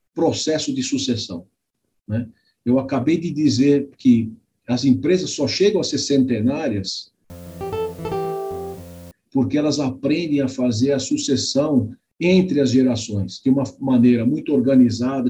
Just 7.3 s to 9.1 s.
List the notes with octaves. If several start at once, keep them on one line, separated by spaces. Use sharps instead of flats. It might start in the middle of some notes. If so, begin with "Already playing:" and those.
Already playing: F2
E3
G4
F2 A4
E3
A4
G4
A3
F2
F2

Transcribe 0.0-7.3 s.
processo de sucessão, né? Eu acabei de dizer que as empresas só chegam a ser centenárias